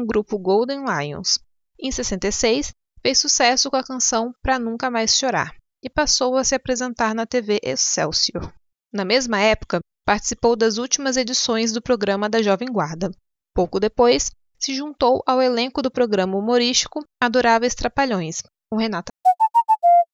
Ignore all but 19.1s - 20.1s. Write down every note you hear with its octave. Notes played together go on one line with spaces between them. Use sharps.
F#5
A5
A#5
A5
F5